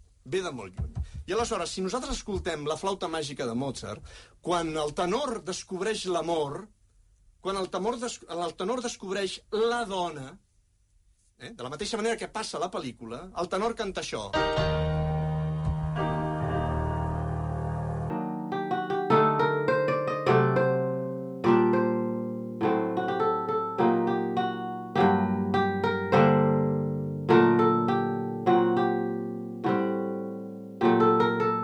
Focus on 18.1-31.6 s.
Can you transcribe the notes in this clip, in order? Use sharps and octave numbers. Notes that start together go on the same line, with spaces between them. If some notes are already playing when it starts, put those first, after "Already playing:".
Already playing: D#3 F#3 A#3 D4
G4
F#4
G4
D3 A3 D#4 A4
A#4
C5
D5
D#5
C3 F#3 A3 D5
C5
A#2 G3 D4 D5
C5
A2 F#3 A3 C4
F#4
G4
A4
A4
A#2 F#3 A#3 D#4 G4
G4
F#4
G2 F#3 A#3 G4
G4
A#4
D3 G3 A#3 D4 C5
A#2 F#3 A3 D4 A#4
A4
G4
A#2 F#3 C4 F#4
G4
A2 G3 C4 F#4
A#2 F#3 A3 G4
A4
A#4
A4